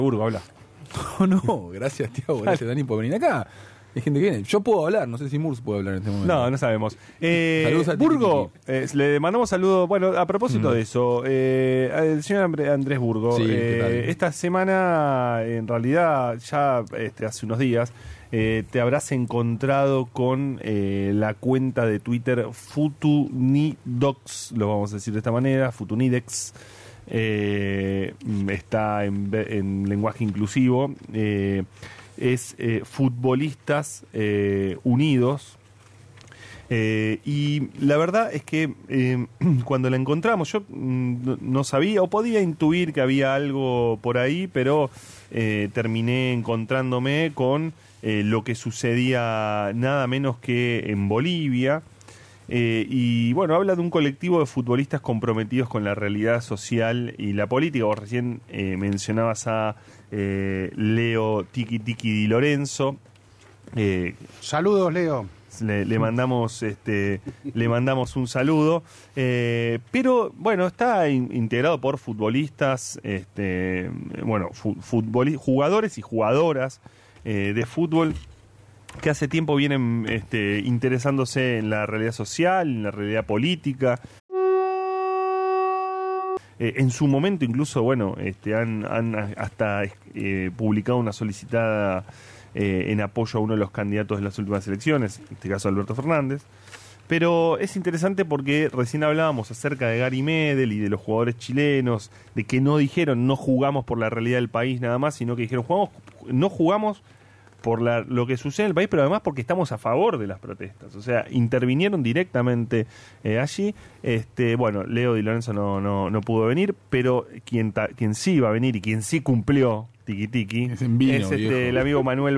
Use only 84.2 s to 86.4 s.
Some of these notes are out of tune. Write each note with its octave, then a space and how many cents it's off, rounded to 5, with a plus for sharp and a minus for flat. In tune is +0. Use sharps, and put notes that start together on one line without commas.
F#4 +35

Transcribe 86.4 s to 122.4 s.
Eh, en su momento incluso, bueno, este, han, han hasta eh, publicado una solicitada eh, en apoyo a uno de los candidatos de las últimas elecciones, en este caso Alberto Fernández. Pero es interesante porque recién hablábamos acerca de Gary Medel y de los jugadores chilenos, de que no dijeron no jugamos por la realidad del país nada más, sino que dijeron jugamos, no jugamos por la- lo que sucede en el país, pero además porque estamos a favor de las protestas. O sea, intervinieron directamente eh, allí. Este, bueno, Leo Di Lorenzo no, no, no pudo venir, pero quien, ta- quien sí iba a venir y quien sí cumplió Tiki Tiki Es vino, este, el amigo Manuel